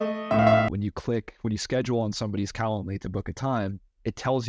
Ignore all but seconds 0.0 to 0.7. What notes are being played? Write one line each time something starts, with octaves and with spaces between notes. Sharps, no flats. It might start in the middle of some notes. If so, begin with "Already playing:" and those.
Already playing: A3 D#5
A2 E5
F5
E5
F5